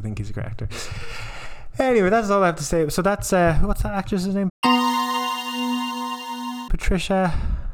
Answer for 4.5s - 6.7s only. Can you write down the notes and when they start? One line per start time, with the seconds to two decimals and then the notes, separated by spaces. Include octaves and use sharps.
4.63 B3 A#5 C6 F7